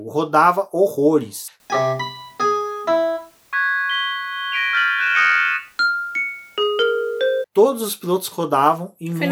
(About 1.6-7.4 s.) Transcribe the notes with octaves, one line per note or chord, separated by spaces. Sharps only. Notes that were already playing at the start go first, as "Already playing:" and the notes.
C3 G4 G#5
B5
G#4 G#5
E4
C#6 F#6 G#6 B6
B6 G7
A#6 B6 D7 D#7 F7
F6 G6 A6 B6 D#7 F#7
F#6 G6 D#7 E7
D#6 F#6 G6 A#6 C#7 D#7
F6
C#7
G#4
A#4
C5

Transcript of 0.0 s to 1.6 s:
Rodava horrores.